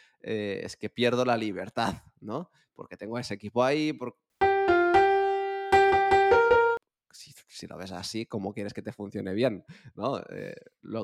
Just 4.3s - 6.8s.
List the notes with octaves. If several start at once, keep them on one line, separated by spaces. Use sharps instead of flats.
G4
F4
G4
G4
G4
G4
A#4
A#4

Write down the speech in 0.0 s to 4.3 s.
eh, es que pierdo la libertad, ¿no? Porque tengo ese equipo ahí,